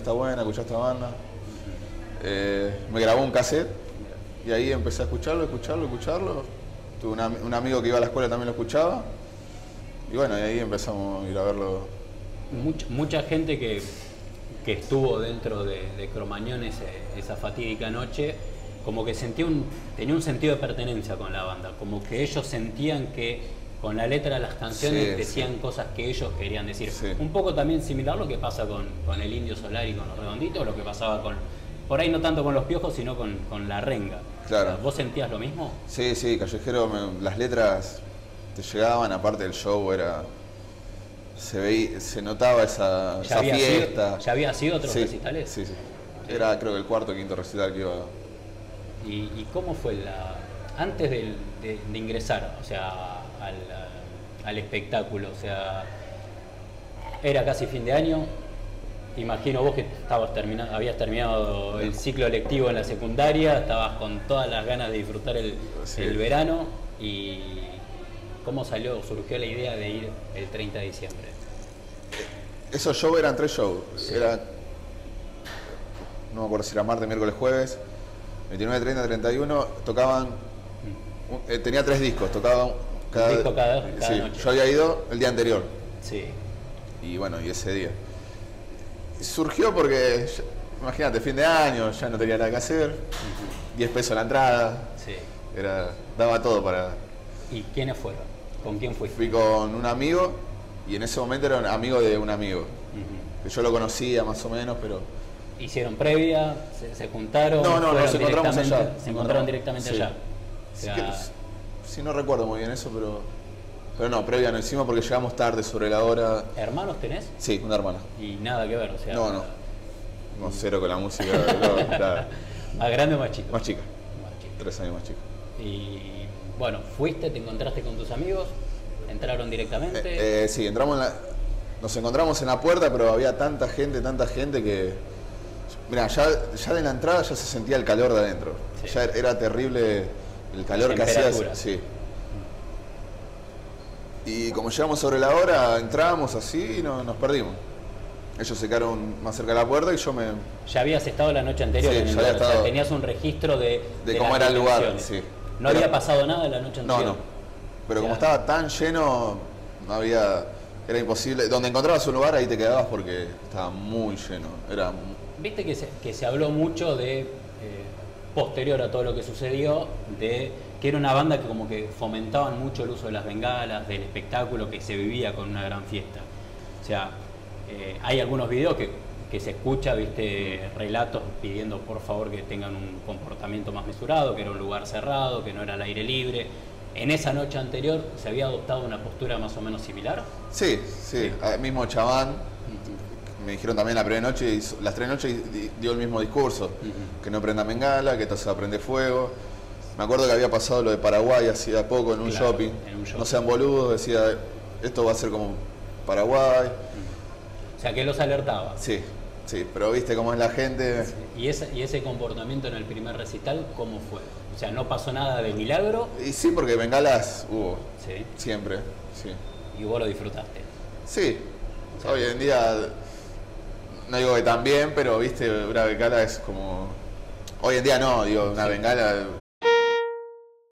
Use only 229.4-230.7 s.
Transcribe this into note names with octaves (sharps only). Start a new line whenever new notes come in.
A#4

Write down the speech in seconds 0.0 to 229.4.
está buena, escucha esta banda. Eh, me grabó un cassette y ahí empecé a escucharlo, escucharlo, escucharlo. Tuve un am- un amigo que iba a la escuela también lo escuchaba. Y bueno, y ahí empezamos a ir a verlo. Mucha, mucha gente que, que estuvo dentro de, de Cromañón ese- esa fatídica noche, como que sentía un, tenía un sentido de pertenencia con la banda, como que ellos sentían que con la letra de las canciones Sí, decían cosas que ellos querían decir. Sí. Un poco también similar lo que pasa con, con el Indio Solar y con los Redonditos, lo que pasaba con, por ahí no tanto con los Piojos, sino con, con la Renga. Claro. ¿Vos sentías lo mismo? Sí, sí, Callejero, me- las letras te llegaban, aparte del show era... Se veía, se notaba esa, ¿Ya esa había, fiesta. sido, ¿Ya había sido otros sí, recitales? Sí, sí. Era creo que el cuarto o quinto recital que iba. ¿Y, y cómo fue la antes de, de ingresar, o sea, al, al espectáculo, o sea, era casi fin de año. Imagino vos que estabas terminando, habías terminado el ciclo lectivo en la secundaria, estabas con todas las ganas de disfrutar el, Sí. el verano y cómo salió, surgió la idea de ir el 30 de diciembre. Esos shows eran tres shows. Era, no me acuerdo si era martes, miércoles, jueves. 29, 30, 31. Tocaban. un- eh, tenía tres discos. Tocaban cada, disco cada- cada sí, noche. Yo había ido el día anterior. Sí, Y bueno, y ese día. Surgió porque, imagínate, fin de año, ya no tenía nada que hacer. 10 pesos la entrada. sí. Era, daba todo para. ¿Y quiénes fueron? ¿Con quién fuiste? Fui con un amigo y en ese momento era un amigo de un amigo. Que yo lo conocía más o menos, pero. ¿Hicieron previa? ¿Se, se juntaron? No, no, nos encontramos allá. Se encontraron directamente sí. allá. O que- sí, no recuerdo muy bien eso, pero. Pero no, previa no hicimos porque llegamos tarde sobre la hora. ¿Hermanos tenés? Sí, una hermana. Y nada que ver, o sea. No, no. No, cero con la música. no. ¿Más grande o más chico? Más chica, Más chico. tres años más chica. Y bueno, fuiste, te encontraste con tus amigos, entraron directamente. Eh, eh, sí, entramos en la, nos encontramos en la puerta, pero había tanta gente, tanta gente que. Mira, ya, ya de la entrada ya se sentía el calor de adentro. Sí. Ya era terrible el calor que hacía. Sí. Y como llegamos sobre la hora, entramos así y no- nos perdimos. Ellos se quedaron más cerca de la puerta y yo me. ya habías estado la noche anterior Sí, en el ya había lugar, o sea, estado. tenías un registro de, De de cómo era el lugar, sí. No Pero- había pasado nada la noche No, anterior. no. Pero como estaba tan lleno, no había. Era imposible. Donde encontrabas un lugar ahí te quedabas porque estaba muy lleno. Era Viste que se, que se habló mucho de, eh, posterior a todo lo que sucedió, de que era una banda que como que fomentaban mucho el uso de las bengalas, del espectáculo que se vivía con una gran fiesta. O sea, eh, hay algunos videos que, que se escucha, viste, relatos pidiendo por favor que tengan un comportamiento más mesurado, que era un lugar cerrado, que no era al aire libre. En esa noche anterior se había adoptado una postura más o menos similar. Sí, sí. Ah, Mismo Chaván, me dijeron también la primera noche, las tres noches di- dio el mismo discurso. Que no prenda bengala, que esto se va a prender fuego. Me acuerdo que había pasado lo de Paraguay hacía poco en un, Claro, shopping. en un shopping. No sean boludos, decía, esto va a ser como Paraguay. O sea, que los alertaba. Sí, sí, pero viste cómo es la gente. ¿Y ese, ¿Y ese comportamiento en el primer recital cómo fue? O sea, no pasó nada de milagro, Y sí, porque bengalas hubo, sí, siempre, sí. y vos lo disfrutaste. Sí, hoy en día, no digo que tan bien, pero viste, una bengala es como... Hoy en día no, digo, una bengala,